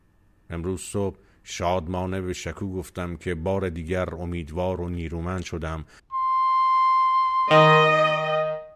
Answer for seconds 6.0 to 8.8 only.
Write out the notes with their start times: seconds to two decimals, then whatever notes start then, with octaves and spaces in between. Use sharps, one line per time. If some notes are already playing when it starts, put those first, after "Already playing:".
6.13 C6
7.51 D#3 D#5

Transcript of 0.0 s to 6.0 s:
امروز صبح شادمانه به شکو گفتم که بار دیگر امیدوار و نیرومند شدم